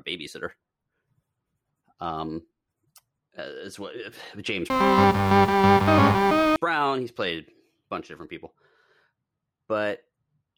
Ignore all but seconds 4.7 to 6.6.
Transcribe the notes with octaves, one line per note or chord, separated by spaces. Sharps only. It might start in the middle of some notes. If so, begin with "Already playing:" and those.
Already playing: C4
G3
G2
G2
G3
G3
G2
G2
D#4
G#2 C#4
G3
D#4